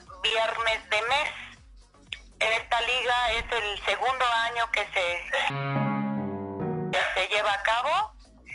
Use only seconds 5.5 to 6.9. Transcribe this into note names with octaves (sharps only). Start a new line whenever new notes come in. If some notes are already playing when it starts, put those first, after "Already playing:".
Already playing: C#3
G#3 C#4
G2
D#3 F#3 A#3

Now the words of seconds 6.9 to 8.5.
se lleva a cabo